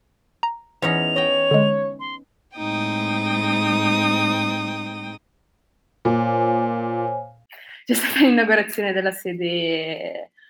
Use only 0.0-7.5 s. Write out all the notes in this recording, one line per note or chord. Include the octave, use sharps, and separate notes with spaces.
A#5
E2 C#4 D#4 F7
C#5 D#5 G5
D3 G#3
C6
A2 G#3 C4 D#4 G5 D#6
A#2 C5 C#5 G#5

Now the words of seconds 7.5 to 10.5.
c'è stata l'inaugurazione della sede